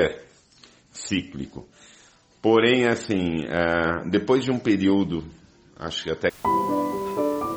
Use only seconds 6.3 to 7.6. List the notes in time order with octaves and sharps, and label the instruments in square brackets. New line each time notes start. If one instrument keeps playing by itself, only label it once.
[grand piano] G3 [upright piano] B5
[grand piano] D4 B4 D5
G3
D4 A4 D5
[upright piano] D6